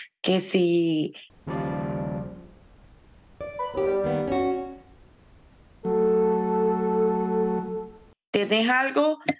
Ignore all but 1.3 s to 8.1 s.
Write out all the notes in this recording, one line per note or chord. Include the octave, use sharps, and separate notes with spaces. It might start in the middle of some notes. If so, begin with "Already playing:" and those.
D#2 C#3 F3 G3 D5
D5
B5
D#2 B3 G4
G3
D#3 A#3 B3
C#4 F#4
F#3 A3 A4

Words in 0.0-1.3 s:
que si